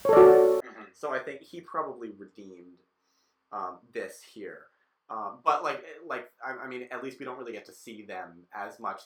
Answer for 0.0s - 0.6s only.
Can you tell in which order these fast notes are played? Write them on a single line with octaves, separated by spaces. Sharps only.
C#5 A4 D5 F#4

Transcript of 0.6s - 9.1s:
Mhm. So I think he probably redeemed um, this here. Um, but like, eh, like I, I mean, at least we don't really get to see them as much.